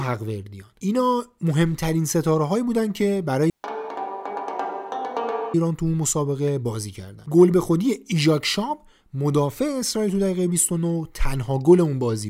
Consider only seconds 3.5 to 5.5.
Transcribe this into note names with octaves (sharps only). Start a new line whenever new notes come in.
G#3
A3
F#3
G3
G#3
G3
F#3
G3
C4
B3
A#3
A3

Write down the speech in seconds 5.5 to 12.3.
ایران تو اون مسابقه بازی کردن. گل به خودی ایژاک شام مدافع اسرائیل تو دقیقه 29 تنها گل اون بازی